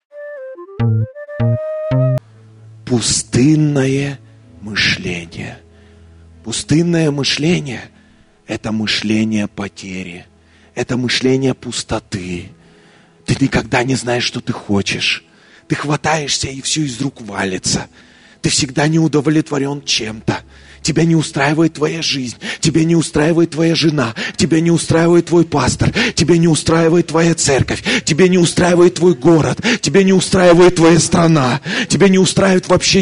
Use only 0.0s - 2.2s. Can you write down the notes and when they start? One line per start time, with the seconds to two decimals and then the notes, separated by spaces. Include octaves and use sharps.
0.12 D5
0.37 C5
0.56 F4
0.67 G4
0.78 A#2 A4
0.88 A2 A#4
1.01 C5
1.14 D5
1.27 D5
1.40 A#2 D#5
1.91 C3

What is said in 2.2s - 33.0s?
Пустынное мышление. Пустынное мышление– это мышление потери– это мышление пустоты. Ты никогда не знаешь, что ты хочешь. Ты хватаешься, и все из рук валится. Ты всегда не удовлетворен чем-то. Тебя не устраивает твоя жизнь, тебя не устраивает твоя жена, тебя не устраивает твой пастор, тебя не устраивает твоя церковь, тебя не устраивает твой город, тебя не устраивает твоя страна, тебя не устраивает вообще